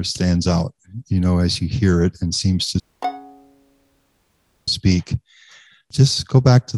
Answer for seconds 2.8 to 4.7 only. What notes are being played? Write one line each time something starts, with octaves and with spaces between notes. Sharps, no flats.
C#3 F#5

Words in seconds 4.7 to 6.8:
speak. Just go back to